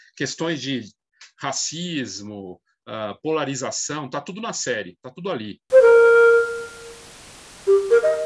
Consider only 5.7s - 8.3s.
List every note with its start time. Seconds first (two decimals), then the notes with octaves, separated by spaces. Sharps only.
5.72 C5
5.81 A#4
7.67 G4
7.90 A#4
8.03 D#5